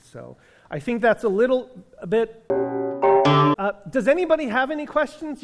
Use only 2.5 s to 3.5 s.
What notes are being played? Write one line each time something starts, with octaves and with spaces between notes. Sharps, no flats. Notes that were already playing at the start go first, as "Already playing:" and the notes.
Already playing: B2 C#4 E4 G4 C#5
G4 C#5 E5 G5 A#5
D3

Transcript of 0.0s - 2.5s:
So I think that's a little a bit.